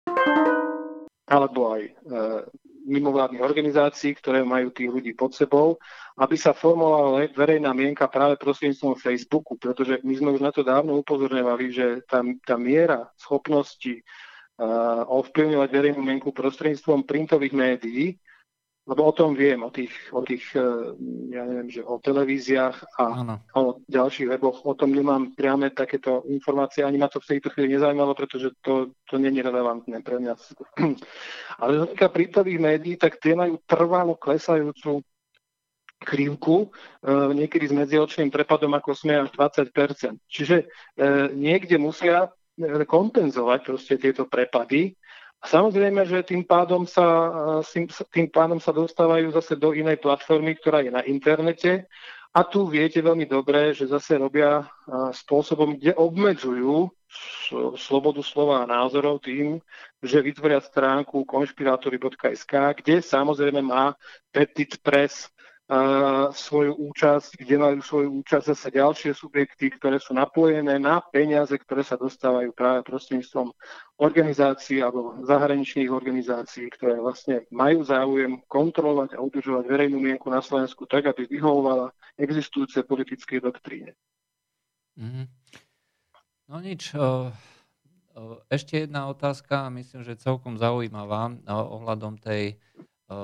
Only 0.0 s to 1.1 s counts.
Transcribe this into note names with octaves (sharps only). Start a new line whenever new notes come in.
F4
C5
D4
D#4
B4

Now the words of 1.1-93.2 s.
alebo aj e, mimovládnych organizácií, ktoré majú tých ľudí pod sebou, aby sa formovala verejná mienka práve prostredníctvom Facebooku, pretože my sme už na to dávno upozorňovali, že tá, tá miera schopnosti uh, ovplyvňovať verejnú mienku prostredníctvom printových médií lebo o tom viem, o tých, o tých e, ja neviem, že o televíziách a ano. o ďalších weboch, o tom nemám priame takéto informácie, ani ma to v tejto chvíli nezaujímalo, pretože to, to nie je relevantné pre mňa. Ale týka prítových médií, tak tie majú trvalo klesajúcu krivku, e, niekedy s medziočným prepadom ako sme až 20%. Čiže e, niekde musia kompenzovať proste tieto prepady a samozrejme, že tým pádom, sa, tým pádom sa dostávajú zase do inej platformy, ktorá je na internete. A tu viete veľmi dobre, že zase robia spôsobom, kde obmedzujú slobodu slova a názorov tým, že vytvoria stránku konšpirátory.sk, kde samozrejme má Petit Press svoju účasť, kde majú svoju účasť zase ďalšie subjekty, ktoré sú napojené na peniaze, ktoré sa dostávajú práve prostredníctvom organizácií alebo zahraničných organizácií, ktoré vlastne majú záujem kontrolovať a udržovať verejnú mienku na Slovensku tak, aby vyhovovala existujúce politické doktríne. Mm-hmm. No nič. Ešte jedna otázka, myslím, že celkom zaujímavá ohľadom tej